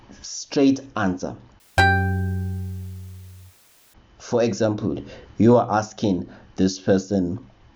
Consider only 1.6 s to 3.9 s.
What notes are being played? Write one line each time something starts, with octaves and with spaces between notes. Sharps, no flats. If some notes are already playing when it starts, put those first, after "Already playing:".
F#2 F#3 G4 G5